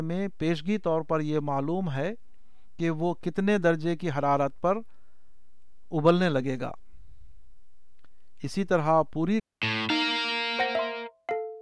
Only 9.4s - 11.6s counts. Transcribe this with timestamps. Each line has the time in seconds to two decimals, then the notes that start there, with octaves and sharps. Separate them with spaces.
9.63 A2
9.90 D#4 A#4 F5
10.59 C5 F#5 A#6
10.75 E5 C6
11.29 A4 F5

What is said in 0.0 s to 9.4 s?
میں پیشگی طور پر یہ معلوم ہے کہ وہ کتنے درجے کی حرارت پر ابلنے لگے گا۔ اسی طرح پوری